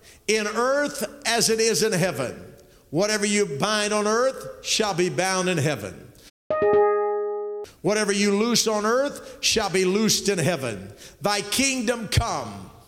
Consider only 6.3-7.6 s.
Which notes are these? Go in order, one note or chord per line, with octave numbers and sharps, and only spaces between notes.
D#5
G#4
G#4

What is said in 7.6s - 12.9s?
Whatever you loose on earth shall be loosed in heaven. Thy kingdom come,